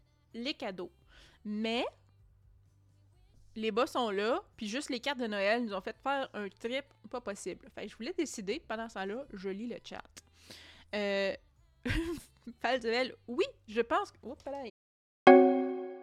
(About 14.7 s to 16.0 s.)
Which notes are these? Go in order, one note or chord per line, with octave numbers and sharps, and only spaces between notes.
C4 F#4 C#5 F#5